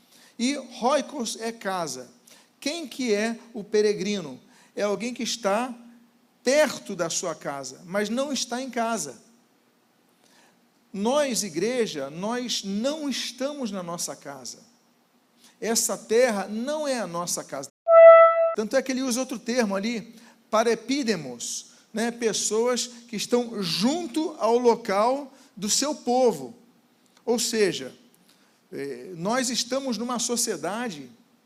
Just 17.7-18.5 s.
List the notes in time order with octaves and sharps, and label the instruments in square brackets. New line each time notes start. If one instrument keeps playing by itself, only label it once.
[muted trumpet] E5